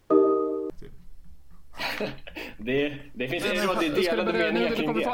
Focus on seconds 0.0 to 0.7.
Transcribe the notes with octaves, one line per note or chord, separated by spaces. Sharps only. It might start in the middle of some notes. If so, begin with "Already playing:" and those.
D#4 G4 A#4 D#5 D#6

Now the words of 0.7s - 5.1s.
Typ. Det, det finns att det är ska du delade meningar kring kommer få det.